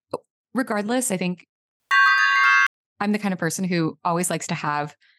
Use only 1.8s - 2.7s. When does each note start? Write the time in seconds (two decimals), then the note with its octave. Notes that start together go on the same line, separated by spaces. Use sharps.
1.91 C#6 G6 G#6 A#6 B6 F7
2.06 D#6 B6
2.18 G#6 A6
2.31 B6 C7
2.44 F6 E7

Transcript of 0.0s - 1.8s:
regardless, I think